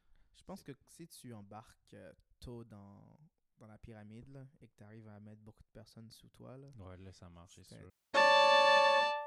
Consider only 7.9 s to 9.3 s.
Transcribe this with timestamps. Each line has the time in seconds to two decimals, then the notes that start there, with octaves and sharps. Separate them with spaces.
8.14 C#5 D5 A5